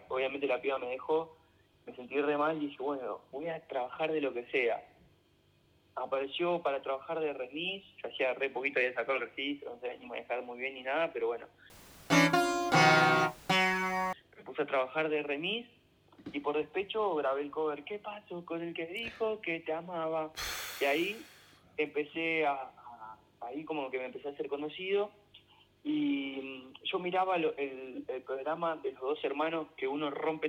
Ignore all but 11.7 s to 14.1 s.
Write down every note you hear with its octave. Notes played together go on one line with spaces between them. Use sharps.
E3 C#4 D4
F4
B2 D#3 F3
F#3